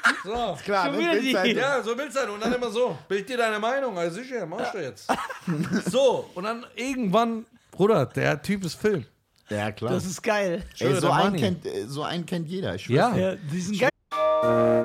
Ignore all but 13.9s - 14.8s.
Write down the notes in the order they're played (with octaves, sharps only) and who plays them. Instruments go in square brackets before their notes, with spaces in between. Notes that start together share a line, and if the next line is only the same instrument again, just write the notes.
[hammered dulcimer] D#3 [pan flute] D6
[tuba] A#2 [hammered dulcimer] A#4 [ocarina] D#5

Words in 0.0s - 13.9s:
So. Klar, Schon ne? wieder die- Bildzeitung. Ja, so du Und dann immer so. Bild dir deine Meinung. Also sicher, machst du jetzt. So, und dann irgendwann, Bruder, der Typ ist Film. Ja, klar. Das ist geil. Ey, so, einen kennt, äh, so einen kennt jeder. Ich Ja. Ja, die sind geil.